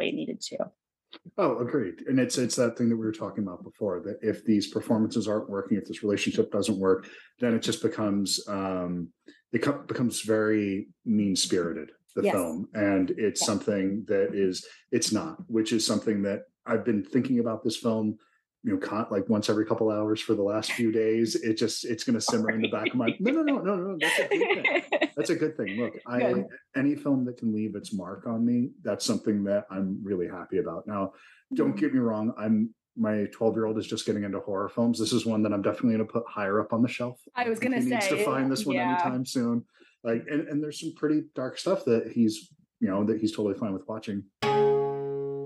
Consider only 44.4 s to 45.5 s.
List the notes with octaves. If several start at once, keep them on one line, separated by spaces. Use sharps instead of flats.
C#3 G#4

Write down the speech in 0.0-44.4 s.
way it needed to. Oh, agreed. And it's it's that thing that we were talking about before that if these performances aren't working, if this relationship doesn't work, then it just becomes um, it co- becomes very mean spirited. The Yes. film, and it's Yeah. something that is it's not, which is something that I've been thinking about this film. You know, con- like once every couple hours for the last few days. It just it's going to simmer in the back of my. No, no, no, no, no. That's a good thing. That's a good thing. Look, I any film that can leave its mark on me, that's something that I'm really happy about. Now, don't mm-hmm. get me wrong, I'm my 12 year old is just getting into horror films. This is one that I'm definitely going to put higher up on the shelf. I was gonna he needs to find this one yeah. anytime soon. Like, and, and there's some pretty dark stuff that he's, you know, that he's totally fine with watching.